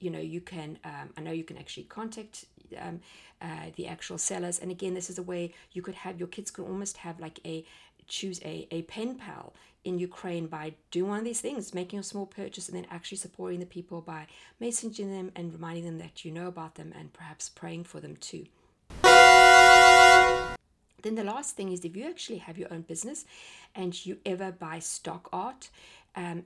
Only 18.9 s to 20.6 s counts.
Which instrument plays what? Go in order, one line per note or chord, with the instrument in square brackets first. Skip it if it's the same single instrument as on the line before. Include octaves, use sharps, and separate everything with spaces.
[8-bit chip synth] F#4 B4 F5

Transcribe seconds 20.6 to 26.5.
Then the last thing is if you actually have your own business and you ever buy stock art um,